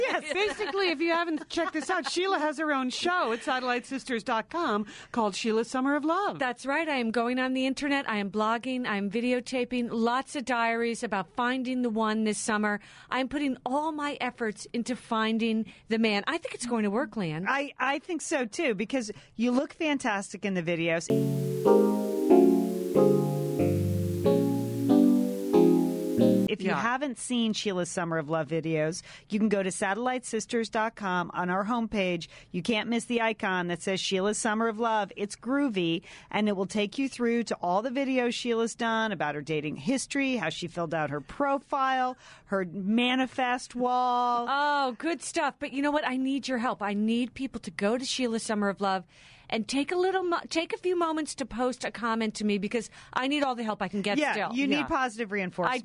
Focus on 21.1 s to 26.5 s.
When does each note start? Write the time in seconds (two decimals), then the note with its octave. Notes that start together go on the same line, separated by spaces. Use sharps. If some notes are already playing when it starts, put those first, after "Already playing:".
Already playing: C#3 F#3 A3
21.65 G#3 C4 D#4 G4 A#4
22.30 F#3 A3 C#4 F4
22.95 D3 G3 C4 F4 G#4
23.59 G2 D3 F3
24.24 A#2 F3 G#3 C#4
24.89 G3 B3 D4 G4
25.53 F3 G#3 C4 D#4 G#4
26.18 A#2 G3 C4 D#4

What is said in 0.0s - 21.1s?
yes. Basically, if you haven't checked this out, Sheila has her own show at satellitesisters.com called Sheila's Summer of Love. That's right. I am going on the internet. I am blogging. I am videotaping lots of diaries about finding the one this summer. I'm putting all my efforts into finding the man. I think it's going to work, Lian. I, I think so too because you look fantastic in the videos.